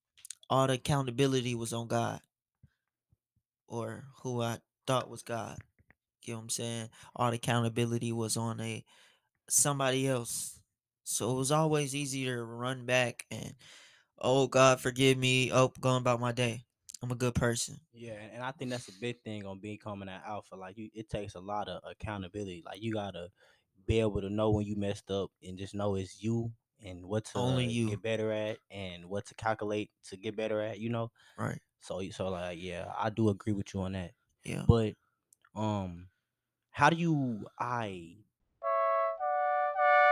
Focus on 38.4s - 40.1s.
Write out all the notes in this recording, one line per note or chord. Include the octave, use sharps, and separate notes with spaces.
C#5 E5
D5 F#5
D5 F#5